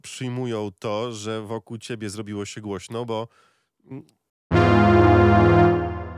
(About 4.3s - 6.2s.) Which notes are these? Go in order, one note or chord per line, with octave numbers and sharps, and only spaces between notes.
E2 G#2 F4